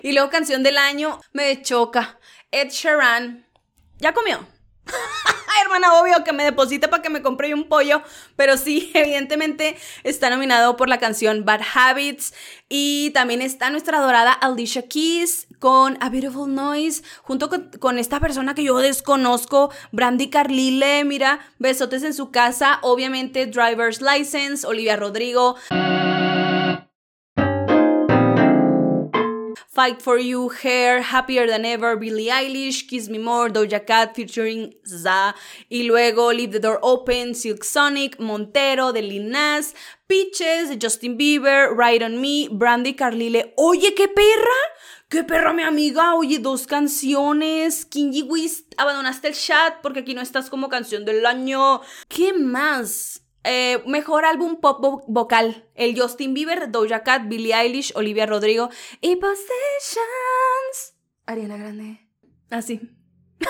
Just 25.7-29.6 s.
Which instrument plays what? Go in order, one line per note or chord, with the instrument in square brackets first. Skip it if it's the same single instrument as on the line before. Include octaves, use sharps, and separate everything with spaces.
[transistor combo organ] D#3 F#3 C#4 F5 F#5
[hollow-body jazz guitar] G2 C#4
A#3 C#4 D#4 F4 G#4 C5
A#2 D#3 F3 G3 B3 C4
D3 D#3 F3 G#3 C4 E4
A#3 A4 C6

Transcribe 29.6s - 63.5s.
Fight for You, Hair, Happier Than Ever, Billie Eilish, Kiss Me More, Doja Cat featuring Za, y luego Leave the Door Open, Silk Sonic, Montero, de Lin Nas, Peaches, Justin Bieber, Ride on Me, Brandy Carlile. Oye, qué perra. ¡Qué perra, mi amiga! Oye, dos canciones. Kingy Wist, abandonaste el chat porque aquí no estás como canción del año. ¿Qué más? Eh, mejor álbum pop vocal. El Justin Bieber, Doja Cat, Billie Eilish, Olivia Rodrigo y Possessions. Ariana Grande. Así.